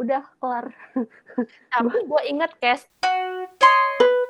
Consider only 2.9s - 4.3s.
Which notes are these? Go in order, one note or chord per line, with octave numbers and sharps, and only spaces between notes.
F#4
C#5 D#5 C6
B4